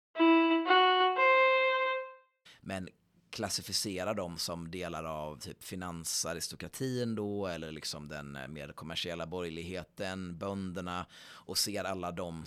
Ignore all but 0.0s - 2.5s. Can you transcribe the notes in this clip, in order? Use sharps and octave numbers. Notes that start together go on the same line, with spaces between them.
E4
F#4
C5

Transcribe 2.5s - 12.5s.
men klassificerar dem som delar av typ finansaristokratin då eller liksom den eh, mer kommersiella borgerligheten, bönderna och ser alla dem mm.